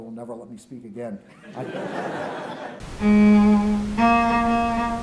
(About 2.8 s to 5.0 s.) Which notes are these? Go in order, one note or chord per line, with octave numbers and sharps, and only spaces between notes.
G#3
A#3
A#3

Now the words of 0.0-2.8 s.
will never let me speak again. I,